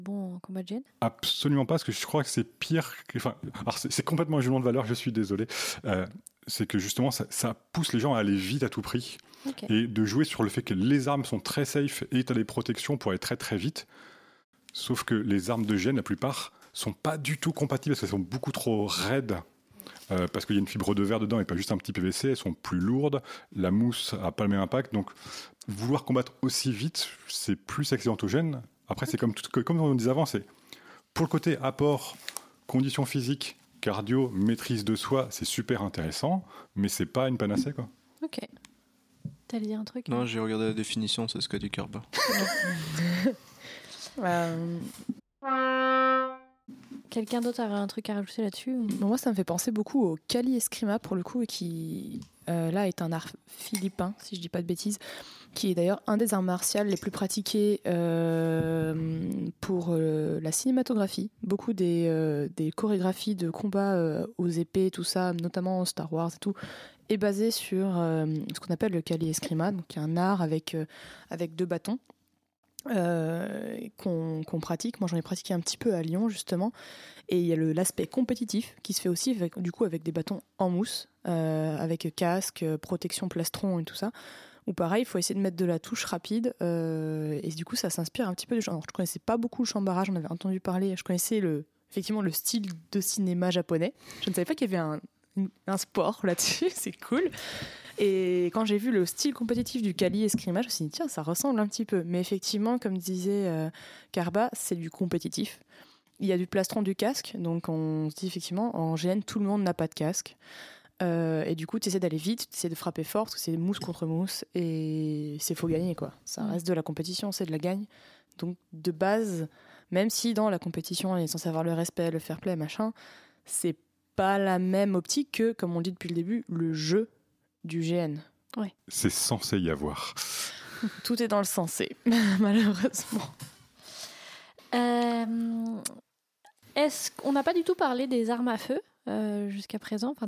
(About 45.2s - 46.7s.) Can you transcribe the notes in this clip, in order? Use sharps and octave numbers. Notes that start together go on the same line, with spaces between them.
C4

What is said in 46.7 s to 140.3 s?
Quelqu'un d'autre avait un truc à rajouter là-dessus Moi, ça me fait penser beaucoup au Kali Eskrima, pour le coup, qui, euh, là, est un art philippin, si je dis pas de bêtises, qui est d'ailleurs un des arts martiaux les plus pratiqués euh, pour euh, la cinématographie. Beaucoup des, des chorégraphies de combat euh, aux épées, tout ça, notamment Star Wars et tout, est basé sur ce qu'on appelle le Kali Eskrima, donc un art avec, avec deux bâtons euh, qu'on pratique. Moi, j'en ai pratiqué un petit peu à Lyon, justement. Et il y a l'aspect compétitif qui se fait aussi, avec, du coup, avec des bâtons en mousse, euh, avec casque, protection plastron et tout ça. Ou pareil, il faut essayer de mettre de la touche rapide. Euh, et du coup, ça s'inspire un petit peu de... Alors, je connaissais pas beaucoup le chambara, j'en avais entendu parler. Je connaissais le, effectivement le style de cinéma japonais. Je ne savais pas qu'il y avait un, un sport là-dessus, c'est cool. Et quand j'ai vu le style compétitif du Kali escrima, je me suis dit, tiens, ça ressemble un petit peu. Mais effectivement, comme disait euh, Carba, c'est du compétitif. Il y a du plastron du casque, donc on se dit effectivement, en GN, tout le monde n'a pas de casque. Euh, et du coup, tu essaies d'aller vite, tu essaies de frapper fort, parce que c'est mousse contre mousse, et c'est faut gagner, quoi. Ça mm. reste de la compétition, c'est de la gagne. Donc, de base, même si dans la compétition, on est censé avoir le respect, le fair play, machin, c'est pas la même optique que, comme on dit depuis le début, le jeu du GN. Ouais. C'est censé y avoir. Tout est dans le sensé, malheureusement. Euh, est-ce qu'on n'a pas du tout parlé des armes à feu euh, jusqu'à présent, enfin